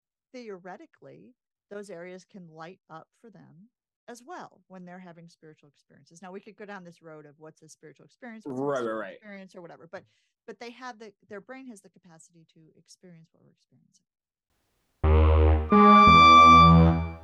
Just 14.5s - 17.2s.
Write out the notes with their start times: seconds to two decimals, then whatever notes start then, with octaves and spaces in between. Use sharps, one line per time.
15.04 D#2
15.72 G#3 D6
16.07 E2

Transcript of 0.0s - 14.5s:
theoretically, those areas can light up for them as well when they're having spiritual experiences. Now we could go down this road of what's a spiritual experience, Right, mystical right. experience or whatever, but but they have the their brain has the capacity to experience what we're experiencing.